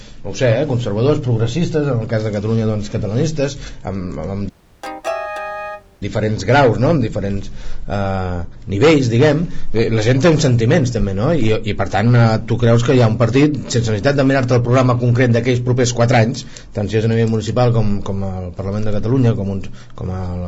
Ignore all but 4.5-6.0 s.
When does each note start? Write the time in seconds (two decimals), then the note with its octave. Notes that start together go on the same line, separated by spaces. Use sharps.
4.83 G3 C4 D#4
5.05 F#4 G4 D#5 E5 G#5
5.36 G3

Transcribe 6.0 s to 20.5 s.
diferents graus, no?, amb diferents eh, nivells, diguem, Eh, la gent té uns sentiments també, no?, i, i per tant eh, tu creus que hi ha un partit, sense necessitat de mirar-te el programa concret d'aquells propers 4 anys, tant si és a nivell municipal com, com al Parlament de Catalunya, com, uns, com a,